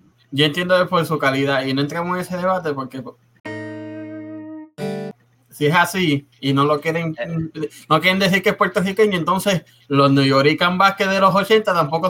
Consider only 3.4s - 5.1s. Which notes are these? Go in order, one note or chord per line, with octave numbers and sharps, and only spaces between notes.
A2 D#4
D3 G3 A3